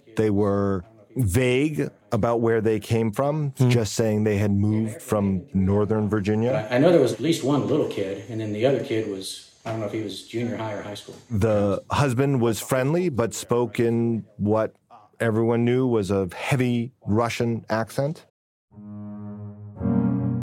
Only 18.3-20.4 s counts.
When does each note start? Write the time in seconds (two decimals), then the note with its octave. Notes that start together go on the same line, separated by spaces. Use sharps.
18.74 G#2
19.77 F#2 B2 G3 A#3 C#4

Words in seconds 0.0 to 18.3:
They were vague about where they came from, mm. just saying they had moved from Northern Virginia. I, I know there was at least one little kid, and then the other kid was I don't know if he was junior high or high school. The husband was friendly, but spoke in what everyone knew was a heavy Russian accent.